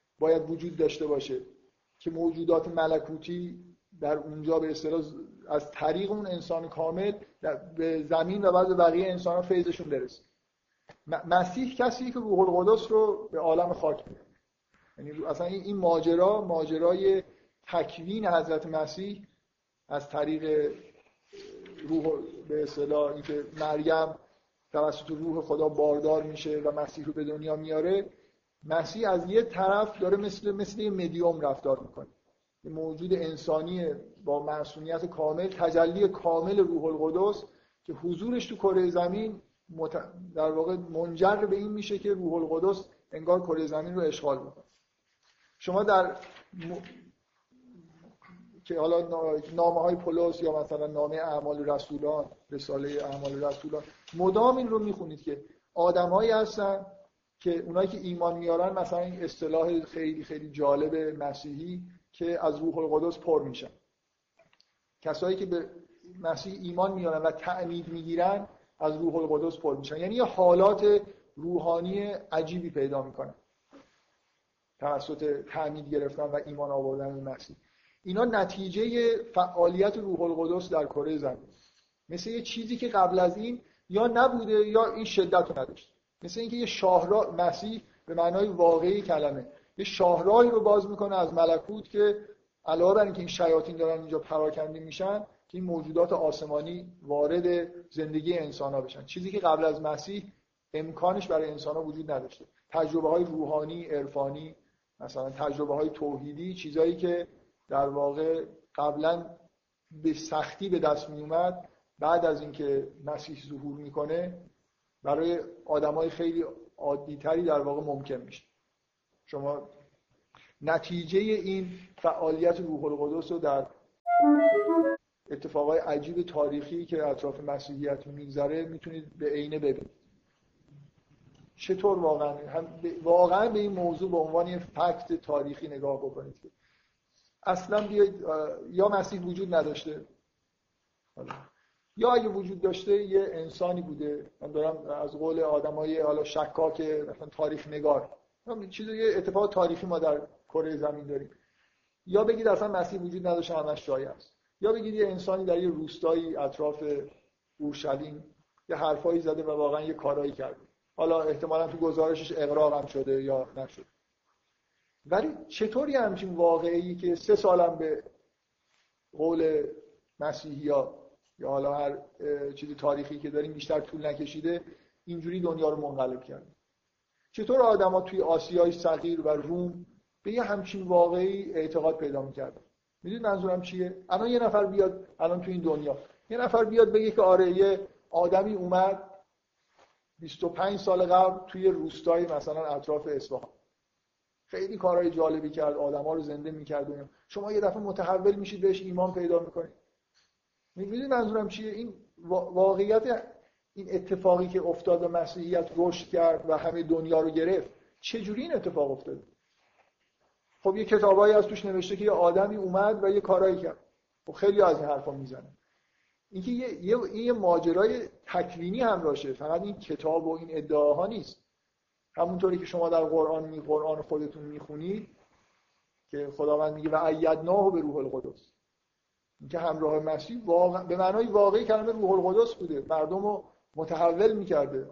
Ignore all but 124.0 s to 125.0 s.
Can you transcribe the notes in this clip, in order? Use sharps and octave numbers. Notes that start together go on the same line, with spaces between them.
F5
D4
E5
G#4
E4
C#5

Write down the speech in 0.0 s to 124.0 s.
باید وجود داشته باشه که موجودات ملکوتی در اونجا به اصطلاح از طریق اون انسان کامل به زمین و بعد بقیه انسان ها فیضشون برسه. مسیح کسی که روح القدس رو به عالم خاک میده یعنی اصلا این ماجرا ماجرای تکوین حضرت مسیح از طریق روح به اصطلاح اینکه مریم توسط روح خدا باردار میشه و مسیح رو به دنیا میاره مسیح از یه طرف داره مثل مثل یه مدیوم رفتار می‌کنه. یه موجود انسانی با معصومیت کامل تجلی کامل روح القدس که حضورش تو کره زمین در واقع منجر به این میشه که روح القدس انگار کره زمین رو اشغال می‌کنه. شما در که حالا نامه های پولس یا مثلا نامه اعمال رسولان رساله اعمال رسولان مدام این رو می‌خونید که آدمایی هستن که اونایی که ایمان میارن مثلا این اصطلاح خیلی خیلی جالب مسیحی که از روح القدس پر میشن. کسایی که به مسیح ایمان میارن و تعمید می‌گیرن از روح القدس پر میشن. یعنی یه حالات روحانی عجیبی پیدا می‌کنن. توسط تعمید گرفتن و ایمان آوردن به مسیح. اینا نتیجه فعالیت روح القدس در کره زمین. مثل یه چیزی که قبل از این یا نبوده یا این شدت رو نداشت. مثل اینکه یه شاهراه مسیح به معنای واقعی کلمه. یه شاهراهی رو باز می‌کنه از ملکوت که علاوه بر اینکه این شیاطین دارن اینجا پراکنده میشن که این موجودات آسمانی وارد زندگی انسان ها بشن. چیزی که قبل از مسیح امکانش برای انسان ها وجود نداشته. تجربه های روحانی عرفانی مثلا تجربه های توحیدی چیزایی که در واقع قبلا به سختی به دست می اومد بعد از اینکه مسیح ظهور می‌کنه برای آدمای خیلی عادیتری در واقع ممکن میشه. شما نتیجه این فعالیت روح القدس رو در